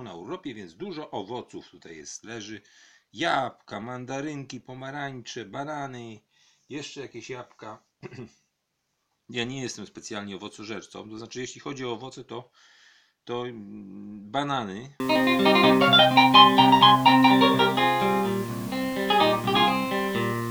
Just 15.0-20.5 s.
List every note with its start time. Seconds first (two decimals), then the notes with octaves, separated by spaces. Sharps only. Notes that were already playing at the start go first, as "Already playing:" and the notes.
Already playing: C3
15.09 D#4
15.15 C4
15.27 F4
15.39 G3
15.45 D#4 G4
15.55 F4
15.63 C3 D#4 G4
15.81 C#5 F5
15.87 C3
15.93 F5
15.99 D#5 G5
16.11 C4
16.17 G5 A#5
16.34 G3 G#5 C6
16.58 C3 G5 A#5
16.72 A#5
16.82 C3 G#5 C6
17.06 C4 G5 A#5
17.24 G5 A#5
17.30 G3
17.41 A#4 C#5
17.53 C3
17.59 G4 A#4
17.77 C4 F4 G#4
18.01 G3
18.25 A#2
18.48 C2
18.72 C4
18.96 G3
19.10 G#4
19.20 A#2 D#4 G4
19.44 C2 G4
19.55 F4 G#4
19.68 C4
19.91 G3
20.15 A#2